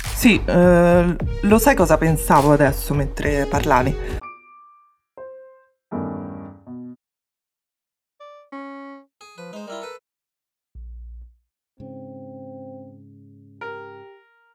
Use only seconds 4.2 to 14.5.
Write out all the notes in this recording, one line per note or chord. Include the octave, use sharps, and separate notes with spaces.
D6 D7
C5
E2 G2 D#3 A3 C#4
B2
D5
C#4
G#4
F3 B4
G#3 D#4 C5
G3 E4 F4 A#4
A4 B4
A#1
G#2 C#3 C4
G4 A#4